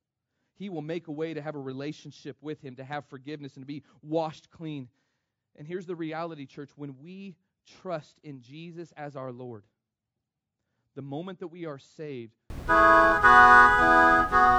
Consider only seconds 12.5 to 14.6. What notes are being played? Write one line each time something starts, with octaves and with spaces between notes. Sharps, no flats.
A3 E4 G#4 B4
B3 F#4 G#4 B4
B3 E4
B3 F#4 G#4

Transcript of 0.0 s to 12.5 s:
He will make a way to have a relationship with Him, to have forgiveness, and to be washed clean. And here's the reality, church when we trust in Jesus as our Lord, the moment that we are saved,